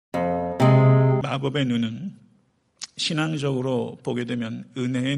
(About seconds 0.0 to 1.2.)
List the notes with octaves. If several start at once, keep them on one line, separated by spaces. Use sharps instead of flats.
F2
C3 G#3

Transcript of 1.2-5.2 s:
마법의 눈은 신앙적으로 보게 되면 은혜의